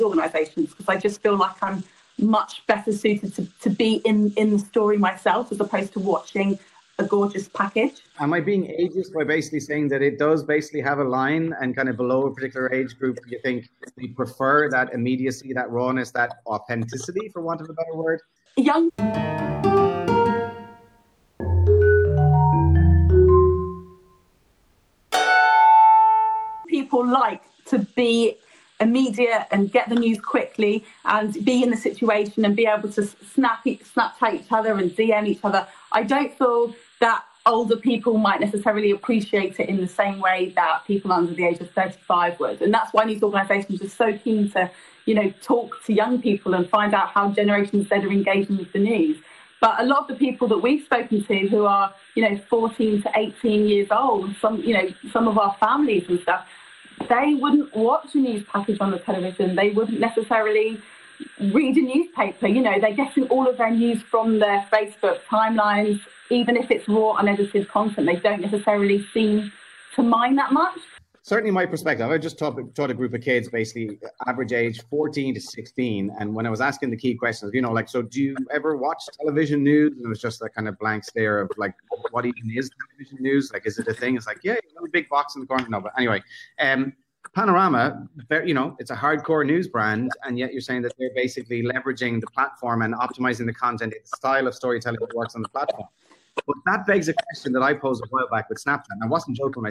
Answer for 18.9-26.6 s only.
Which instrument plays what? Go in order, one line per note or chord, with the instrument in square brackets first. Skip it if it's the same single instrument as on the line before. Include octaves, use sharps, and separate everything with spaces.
[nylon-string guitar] A3
D#3
D2
G4
F3
A#4
A#3
[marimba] F2
G#4
F#6
D3
F#5
A#5
E2
F3
F#4
C6
[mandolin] A4 F#5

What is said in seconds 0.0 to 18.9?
organisations, because I just feel like I'm much better suited to, to be in, in the story myself as opposed to watching a gorgeous package. Am I being ageist by basically saying that it does basically have a line and kind of below a particular age group, you think they prefer that immediacy, that rawness, that authenticity, for want of a better word? Young